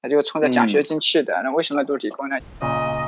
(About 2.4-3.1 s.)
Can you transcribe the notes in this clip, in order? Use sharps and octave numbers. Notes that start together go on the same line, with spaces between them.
A#2 C#3 D#5